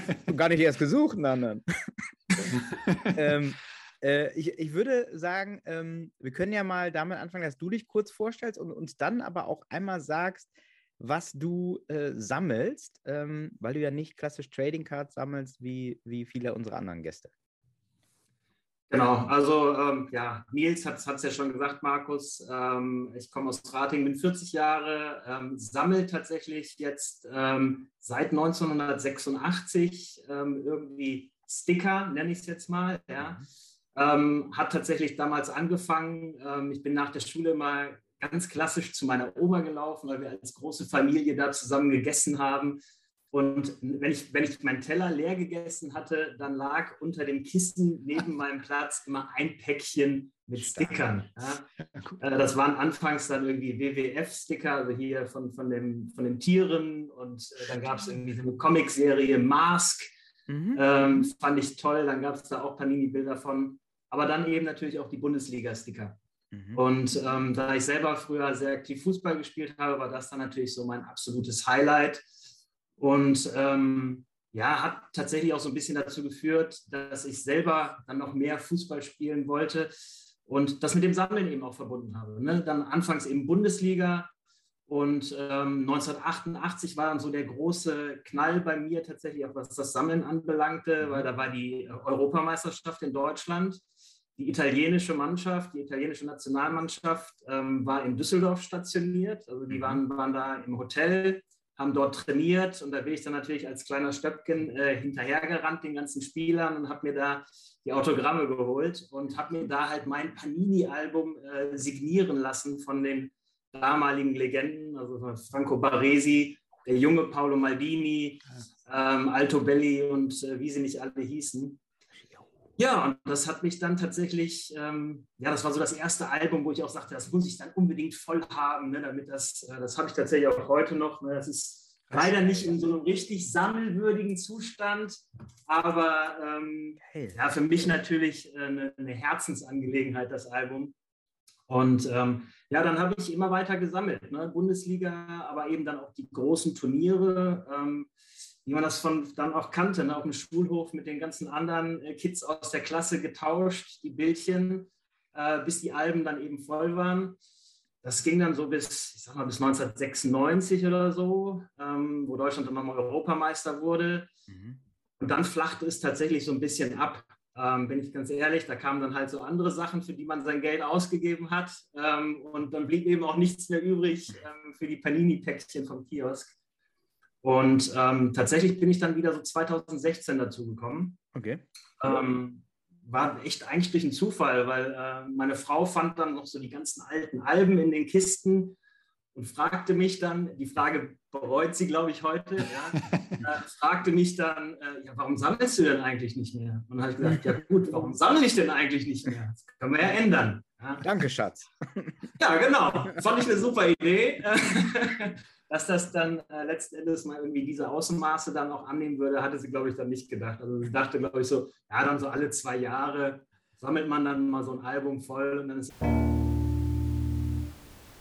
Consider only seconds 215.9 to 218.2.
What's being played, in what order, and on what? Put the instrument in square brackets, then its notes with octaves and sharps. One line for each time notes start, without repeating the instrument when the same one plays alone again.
[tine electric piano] D#2 A#2 D4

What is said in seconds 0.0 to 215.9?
gar nicht erst gesucht, einen anderen. ähm, äh, ich, ich würde sagen, ähm, wir können ja mal damit anfangen, dass du dich kurz vorstellst und uns dann aber auch einmal sagst, was du äh, sammelst, ähm, weil du ja nicht klassisch Trading Cards sammelst wie, wie viele unserer anderen Gäste. Genau, also ähm, ja, Nils hat es ja schon gesagt, Markus. Ähm, ich komme aus Rating, bin 40 Jahre, ähm, sammle tatsächlich jetzt ähm, seit 1986 ähm, irgendwie Sticker, nenne ich es jetzt mal. Ja. Ähm, hat tatsächlich damals angefangen. Ähm, ich bin nach der Schule mal ganz klassisch zu meiner Oma gelaufen, weil wir als große Familie da zusammen gegessen haben. Und wenn ich, wenn ich meinen Teller leer gegessen hatte, dann lag unter dem Kissen neben meinem Platz immer ein Päckchen mit Stickern. Ja. Äh, Das waren anfangs dann irgendwie WWF-Sticker, also hier von, von, dem, von den Tieren. Und äh, dann gab es irgendwie so eine Comicserie Mask, Mhm. ähm, fand ich toll. Dann gab es da auch Panini-Bilder von. Aber dann eben natürlich auch die Bundesliga-Sticker. Mhm. Und ähm, da ich selber früher sehr aktiv Fußball gespielt habe, war das dann natürlich so mein absolutes Highlight. Und ähm, ja, hat tatsächlich auch so ein bisschen dazu geführt, dass ich selber dann noch mehr Fußball spielen wollte und das mit dem Sammeln eben auch verbunden habe. Ne? Dann anfangs eben Bundesliga und ähm, 1988 war dann so der große Knall bei mir tatsächlich, auch was das Sammeln anbelangte, weil da war die Europameisterschaft in Deutschland. Die italienische Mannschaft, die italienische Nationalmannschaft ähm, war in Düsseldorf stationiert. Also die waren, waren da im Hotel, haben dort trainiert und da bin ich dann natürlich als kleiner Stöpken äh, hinterhergerannt den ganzen Spielern und habe mir da die Autogramme geholt und habe mir da halt mein Panini-Album äh, signieren lassen von den damaligen Legenden, also von Franco Baresi, der junge Paolo Maldini, ähm, Alto Belli und äh, wie sie nicht alle hießen. Ja, und das hat mich dann tatsächlich, ähm, ja, das war so das erste Album, wo ich auch sagte, das muss ich dann unbedingt voll haben, ne, damit das, äh, das habe ich tatsächlich auch heute noch. Ne, das ist leider nicht in so einem richtig sammelwürdigen Zustand, aber ähm, ja, für mich natürlich äh, eine, eine Herzensangelegenheit, das Album. Und ähm, ja, dann habe ich immer weiter gesammelt, ne? Bundesliga, aber eben dann auch die großen Turniere, ähm, wie man das von dann auch kannte, ne? auf dem Schulhof mit den ganzen anderen äh, Kids aus der Klasse getauscht, die Bildchen, äh, bis die Alben dann eben voll waren. Das ging dann so bis, ich sag mal, bis 1996 oder so, ähm, wo Deutschland dann nochmal Europameister wurde. Mhm. Und dann flachte es tatsächlich so ein bisschen ab. Ähm, bin ich ganz ehrlich, da kamen dann halt so andere Sachen, für die man sein Geld ausgegeben hat. Ähm, und dann blieb eben auch nichts mehr übrig ähm, für die Panini-Päckchen vom Kiosk. Und ähm, tatsächlich bin ich dann wieder so 2016 dazu gekommen. Okay. Ähm, war echt eigentlich durch einen Zufall, weil äh, meine Frau fand dann noch so die ganzen alten Alben in den Kisten und fragte mich dann, die Frage bereut sie, glaube ich, heute, ja, äh, fragte mich dann, äh, ja, warum sammelst du denn eigentlich nicht mehr? Und dann habe ich gesagt, ja gut, warum sammle ich denn eigentlich nicht mehr? Das können wir ja ändern. Ja. Danke, Schatz. Ja, genau. Fand ich eine super Idee. Dass das dann äh, letzten Endes mal irgendwie diese Außenmaße dann auch annehmen würde, hatte sie, glaube ich, dann nicht gedacht. Also sie dachte, glaube ich, so, ja, dann so alle zwei Jahre sammelt man dann mal so ein Album voll und dann ist